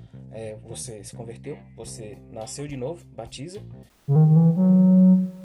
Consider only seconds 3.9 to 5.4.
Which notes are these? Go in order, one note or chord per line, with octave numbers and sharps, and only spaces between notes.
C#3
D#3
D#3
E3
F#3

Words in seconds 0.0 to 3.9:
é, você se converteu, você nasceu de novo, batiza,